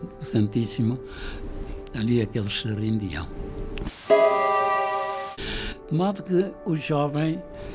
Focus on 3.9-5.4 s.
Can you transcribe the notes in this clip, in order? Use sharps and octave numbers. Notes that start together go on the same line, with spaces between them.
G4 G#4 C#5 D#5 E5 B5